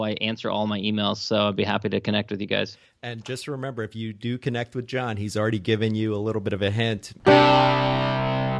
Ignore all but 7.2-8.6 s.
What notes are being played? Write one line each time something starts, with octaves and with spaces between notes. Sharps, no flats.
C2 C3 D4 G4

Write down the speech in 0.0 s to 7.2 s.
I answer all my emails, so I'd be happy to connect with you guys. And just remember, if you do connect with John, he's already given you a little bit of a hint.